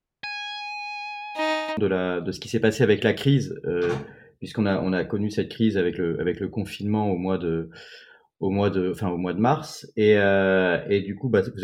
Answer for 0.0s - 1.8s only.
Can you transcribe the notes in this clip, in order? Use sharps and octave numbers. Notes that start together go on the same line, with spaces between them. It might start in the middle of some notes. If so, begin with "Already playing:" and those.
G#5
D#4